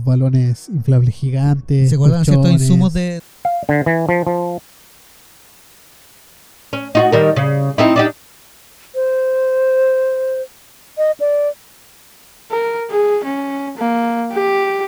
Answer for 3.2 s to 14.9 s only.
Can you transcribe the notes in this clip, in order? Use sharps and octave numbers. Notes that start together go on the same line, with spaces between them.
F5
D3
E3
F3
F3
C#4
D#4 F4 F#4
D#3 G3 A#4
C#3
C4 D#4 E4
D4 D#4 G4
C5
D#5
D5
A#4
G#4
C#4
A#3
G4